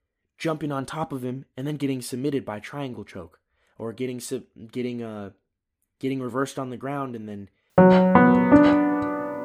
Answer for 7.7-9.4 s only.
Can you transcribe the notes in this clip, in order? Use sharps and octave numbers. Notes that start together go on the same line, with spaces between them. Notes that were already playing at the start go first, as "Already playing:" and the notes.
F#3
B3
D4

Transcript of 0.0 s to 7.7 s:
jumping on top of him and then getting submitted by triangle choke or getting getting uh getting reversed on the ground and then